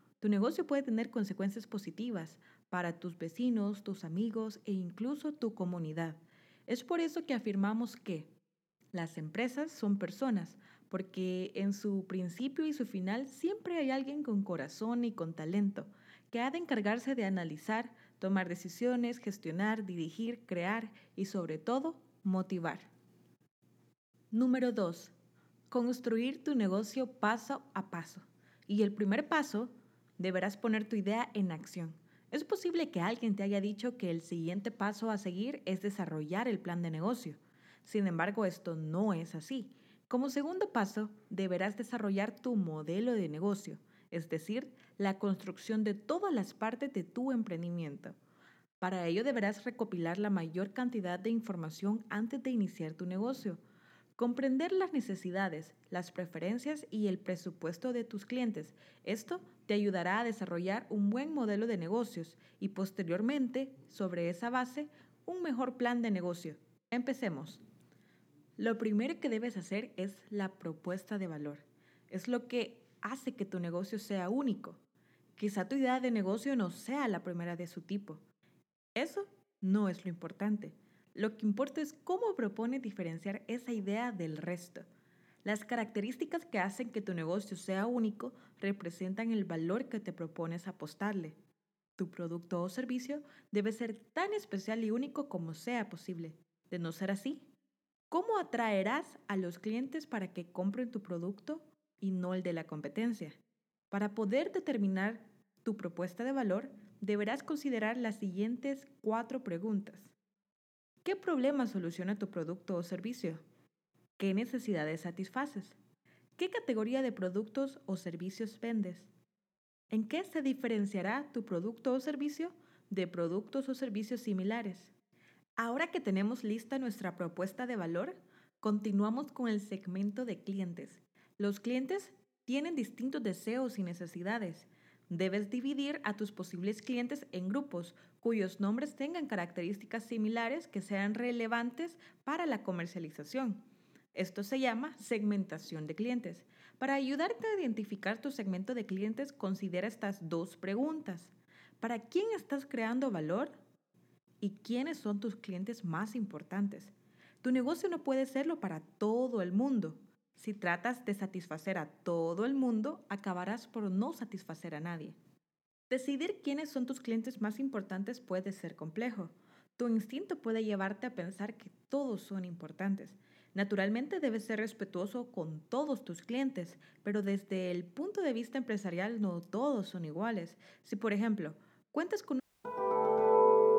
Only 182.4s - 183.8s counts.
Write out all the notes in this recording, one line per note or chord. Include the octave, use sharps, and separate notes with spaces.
A3 B4
G4
D3 A4
A4
B3 B4
B3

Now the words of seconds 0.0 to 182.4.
tu negocio puede tener consecuencias positivas para tus vecinos, tus amigos e incluso tu comunidad. Es por eso que afirmamos que las empresas son personas, porque en su principio y su final siempre hay alguien con corazón y con talento, que ha de encargarse de analizar, tomar decisiones, gestionar, dirigir, crear y sobre todo motivar. Número 2. Construir tu negocio paso a paso. Y el primer paso, deberás poner tu idea en acción. Es posible que alguien te haya dicho que el siguiente paso a seguir es desarrollar el plan de negocio. Sin embargo, esto no es así. Como segundo paso, deberás desarrollar tu modelo de negocio, es decir, la construcción de todas las partes de tu emprendimiento. Para ello deberás recopilar la mayor cantidad de información antes de iniciar tu negocio Comprender las necesidades, las preferencias y el presupuesto de tus clientes. Esto te ayudará a desarrollar un buen modelo de negocios y posteriormente, sobre esa base, un mejor plan de negocio. Empecemos. Lo primero que debes hacer es la propuesta de valor. Es lo que hace que tu negocio sea único. Quizá tu idea de negocio no sea la primera de su tipo. Eso no es lo importante. Lo que importa es cómo propone diferenciar esa idea del resto. Las características que hacen que tu negocio sea único representan el valor que te propones apostarle. Tu producto o servicio debe ser tan especial y único como sea posible. De no ser así, ¿cómo atraerás a los clientes para que compren tu producto y no el de la competencia? Para poder determinar tu propuesta de valor, deberás considerar las siguientes cuatro preguntas. ¿Qué problema soluciona tu producto o servicio? ¿Qué necesidades satisfaces? ¿Qué categoría de productos o servicios vendes? ¿En qué se diferenciará tu producto o servicio de productos o servicios similares? Ahora que tenemos lista nuestra propuesta de valor, continuamos con el segmento de clientes. Los clientes tienen distintos deseos y necesidades Debes dividir a tus posibles clientes en grupos cuyos nombres tengan características similares que sean relevantes para la comercialización. Esto se llama segmentación de clientes. Para ayudarte a identificar tu segmento de clientes, considera estas dos preguntas. ¿Para quién estás creando valor? ¿Y quiénes son tus clientes más importantes? Tu negocio no puede serlo para todo el mundo. Si tratas de satisfacer a todo el mundo, acabarás por no satisfacer a nadie. Decidir quiénes son tus clientes más importantes puede ser complejo. Tu instinto puede llevarte a pensar que todos son importantes. Naturalmente debes ser respetuoso con todos tus clientes, pero desde el punto de vista empresarial no todos son iguales. Si, por ejemplo, cuentas con